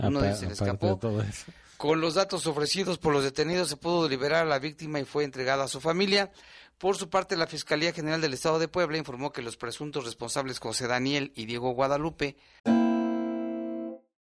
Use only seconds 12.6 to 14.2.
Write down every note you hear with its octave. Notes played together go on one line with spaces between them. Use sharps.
A#3 C4 E4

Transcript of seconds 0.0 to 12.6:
Uno de ellos se les escapó. Con los datos ofrecidos por los detenidos se pudo liberar a la víctima y fue entregada a su familia. Por su parte, la Fiscalía General del Estado de Puebla informó que los presuntos responsables José Daniel y Diego Guadalupe,